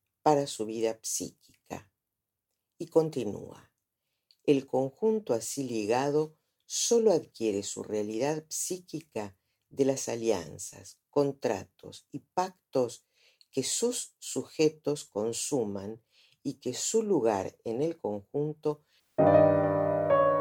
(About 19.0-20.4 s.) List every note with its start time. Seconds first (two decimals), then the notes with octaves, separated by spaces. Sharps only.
19.18 G2 D#3 G3 D#5
19.27 D5
19.34 D#5
19.64 D5
20.10 C#5